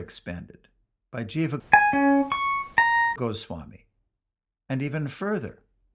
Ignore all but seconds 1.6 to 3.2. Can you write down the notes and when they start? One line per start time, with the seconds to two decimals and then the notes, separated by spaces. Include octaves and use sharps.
1.73 G#5
1.93 C#4
2.32 C#6
2.78 A#5